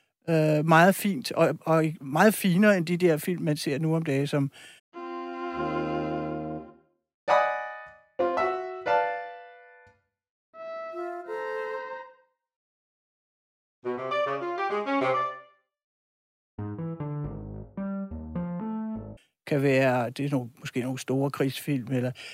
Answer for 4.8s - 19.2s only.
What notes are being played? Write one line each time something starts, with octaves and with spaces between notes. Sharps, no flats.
C4 F4
D#2
D5 D#5 F#5 G#5 B5 D#6
C4 F4
F#4 E5
B4 D5 F5 A5
E5
F4
A4 C5 A#5
B2
C3
D5
C#3
F4
G4
G#3
C#4
C3
D5
G#2
E3
D3
G#1
G3
D#2
F3
A3
G#1